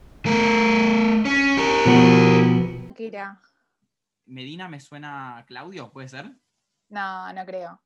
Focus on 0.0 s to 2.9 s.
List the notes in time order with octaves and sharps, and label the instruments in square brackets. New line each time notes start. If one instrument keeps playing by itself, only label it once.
[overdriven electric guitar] A3 A#4
C#4
G4 A#4
[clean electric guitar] B2 F3 B3